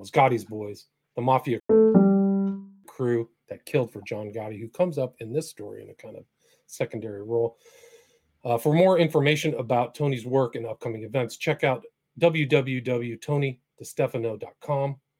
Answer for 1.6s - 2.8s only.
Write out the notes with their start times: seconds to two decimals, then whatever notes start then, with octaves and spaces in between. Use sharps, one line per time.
1.69 A3
1.94 G3